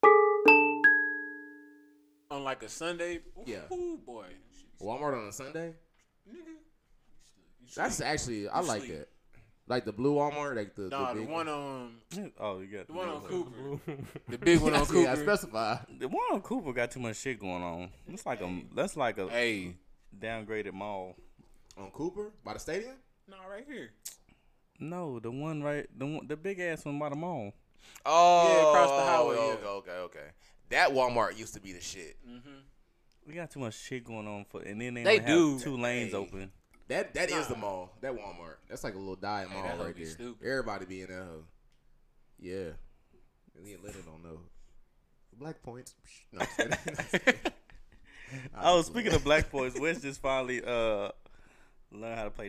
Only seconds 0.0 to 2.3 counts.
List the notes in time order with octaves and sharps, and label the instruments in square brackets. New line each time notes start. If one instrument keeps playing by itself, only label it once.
[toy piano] G#4 A4 [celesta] G#5 D6 B6
[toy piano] D4 A5 [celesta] A4 E7
[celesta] G#6